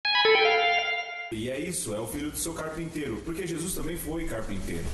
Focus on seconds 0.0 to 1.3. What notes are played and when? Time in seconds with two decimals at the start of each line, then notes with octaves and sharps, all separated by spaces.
0.05 G#5
0.15 B5
0.25 A4
0.35 G5
0.45 F5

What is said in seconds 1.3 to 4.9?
E é isso, é o filho do seu carpinteiro. Porque Jesus também foi carpinteiro.